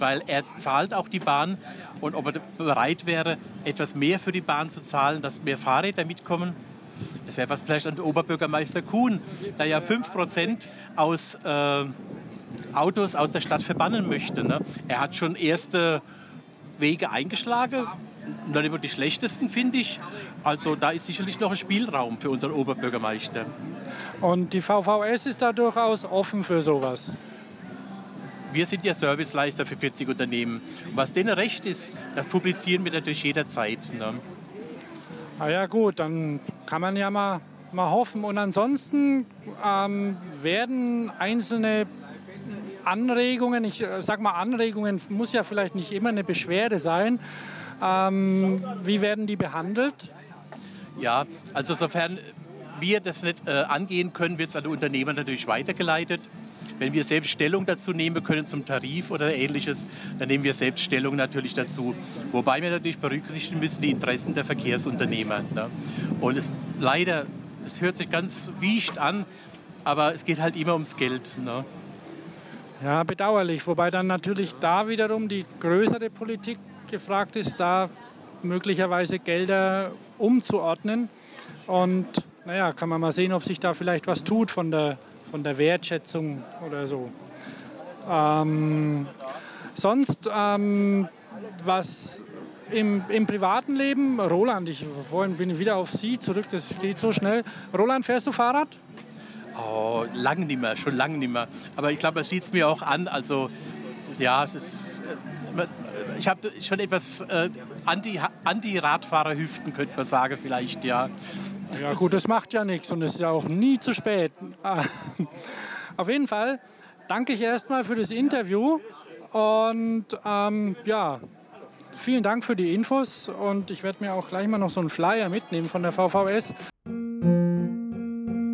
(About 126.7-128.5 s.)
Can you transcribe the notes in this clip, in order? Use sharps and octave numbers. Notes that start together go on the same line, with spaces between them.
A#3
F3
A#3
A#3
A#3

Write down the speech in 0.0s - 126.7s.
weil er zahlt auch die Bahn und ob er bereit wäre, etwas mehr für die Bahn zu zahlen, dass mehr Fahrräder mitkommen. Das wäre was vielleicht an den Oberbürgermeister Kuhn, der ja 5% aus äh, Autos aus der Stadt verbannen möchte. Ne? Er hat schon erste Wege eingeschlagen, noch immer die schlechtesten, finde ich. Also da ist sicherlich noch ein Spielraum für unseren Oberbürgermeister. Und die VVS ist da durchaus offen für sowas? Wir sind ja Serviceleister für 40 Unternehmen. Was denen recht ist, das publizieren wir natürlich jederzeit. Ne? Na ja gut, dann kann man ja mal, mal hoffen. Und ansonsten ähm, werden einzelne Anregungen, ich äh, sage mal Anregungen, muss ja vielleicht nicht immer eine Beschwerde sein. Ähm, wie werden die behandelt? Ja, also sofern wir das nicht äh, angehen können, wird es an die Unternehmer natürlich weitergeleitet. Wenn wir selbst Stellung dazu nehmen können zum Tarif oder ähnliches, dann nehmen wir selbst Stellung natürlich dazu. Wobei wir natürlich berücksichtigen müssen die Interessen der Verkehrsunternehmer. Ne? Und es leider, es hört sich ganz wiecht an, aber es geht halt immer ums Geld. Ne? Ja, bedauerlich. Wobei dann natürlich da wiederum die größere Politik gefragt ist, da möglicherweise Gelder umzuordnen. Und naja, kann man mal sehen, ob sich da vielleicht was tut von der von der Wertschätzung oder so. Ähm, sonst, ähm, was im, im, privaten Leben, Roland, ich vorhin bin wieder auf Sie zurück, das geht so schnell. Roland, fährst du Fahrrad? Oh, lange nicht mehr, schon lange nicht mehr. Aber ich glaube, man sieht es mir auch an. Also, ja, das, äh, ich habe schon etwas äh, Anti-Radfahrerhüften, könnte man sagen, vielleicht, ja. Ja gut, das macht ja nichts und es ist ja auch nie zu spät. Auf jeden Fall danke ich erstmal für das Interview und ähm, ja, vielen Dank für die Infos und ich werde mir auch gleich mal noch so einen Flyer mitnehmen von der VVS.